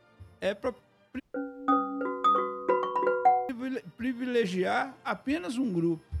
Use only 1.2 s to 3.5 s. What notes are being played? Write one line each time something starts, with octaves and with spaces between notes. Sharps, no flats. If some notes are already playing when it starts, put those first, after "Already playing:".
C#4 B4
C#4 B4 D#6
F#4 B4
D#6
F#4 B4 C#6
F#4 B4 B5
C#6
B5
F#4 B4
F#5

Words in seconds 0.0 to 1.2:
é para